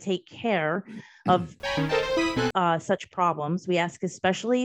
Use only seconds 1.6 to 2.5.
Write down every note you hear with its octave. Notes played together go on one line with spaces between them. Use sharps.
C#5 G5 G#5 A#5 B5
D#3 C#4
A4 A#4 C5 D#5 G5 A5
C5
E4 B5 D#6 B6 D#7
B2 C4 A4 G#5 F#6